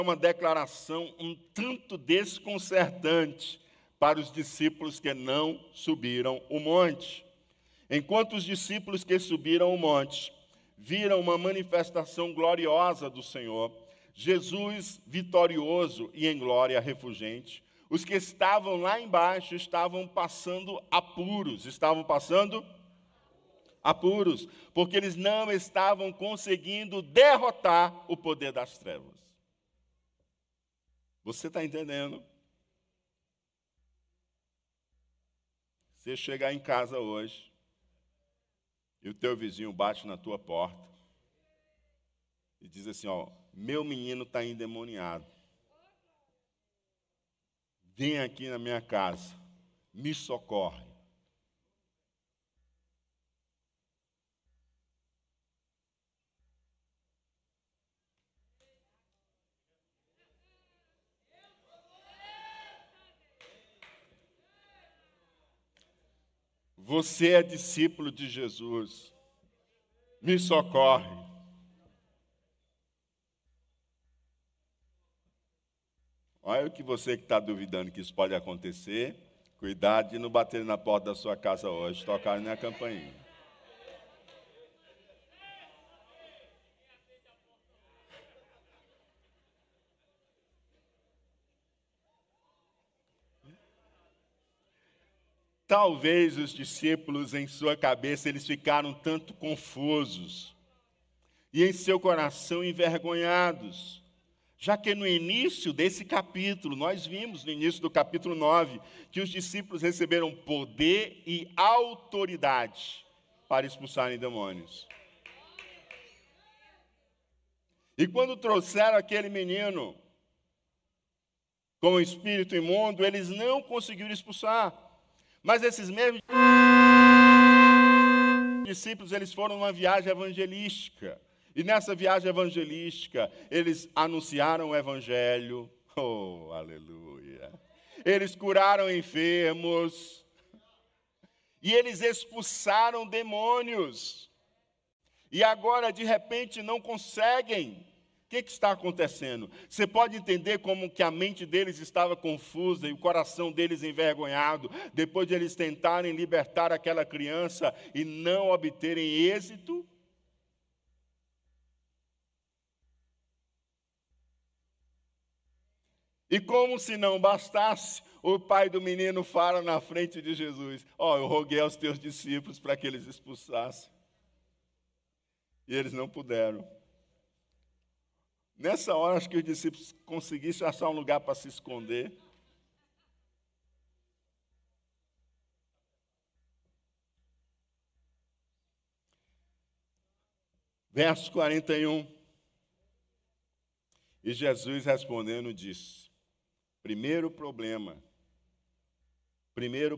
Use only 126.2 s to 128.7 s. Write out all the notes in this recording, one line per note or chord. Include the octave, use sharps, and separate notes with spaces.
B3 C5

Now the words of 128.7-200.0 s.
discípulos, eles foram numa viagem evangelística. E nessa viagem evangelística, eles anunciaram o evangelho. Oh, aleluia. Eles curaram enfermos. E eles expulsaram demônios. E agora, de repente, não conseguem o que, que, está acontecendo? Você pode entender como que a mente deles estava confusa e o coração deles envergonhado, depois de eles tentarem libertar aquela criança e não obterem êxito? E como se não bastasse, o pai do menino fala na frente de Jesus: Ó, oh, eu roguei aos teus discípulos para que eles expulsassem. E eles não puderam. Nessa hora, acho que os discípulos conseguissem achar um lugar para se esconder. Verso 41. E Jesus respondendo disse: Primeiro problema, primeiro